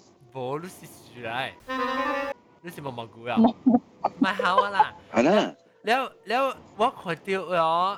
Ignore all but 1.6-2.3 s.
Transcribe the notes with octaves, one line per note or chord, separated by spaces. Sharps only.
C4
B3
C4
C#4
D4
C#4